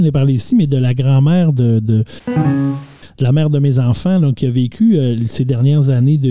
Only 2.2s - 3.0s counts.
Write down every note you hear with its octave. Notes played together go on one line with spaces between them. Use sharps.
B3
D#3
C#3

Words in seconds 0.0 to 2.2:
n'ai parlé ici, mais de la grand-mère de, de-